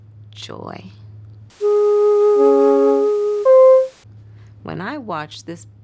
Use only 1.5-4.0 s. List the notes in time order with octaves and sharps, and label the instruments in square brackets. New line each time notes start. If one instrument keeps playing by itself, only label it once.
[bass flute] G#4
[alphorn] C#4
C5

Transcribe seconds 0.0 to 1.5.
joy